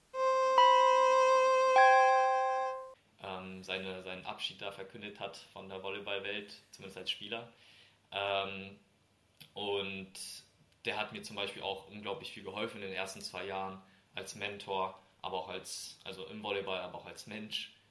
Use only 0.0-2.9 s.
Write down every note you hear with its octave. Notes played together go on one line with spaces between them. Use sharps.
C5
B5
G5 G#6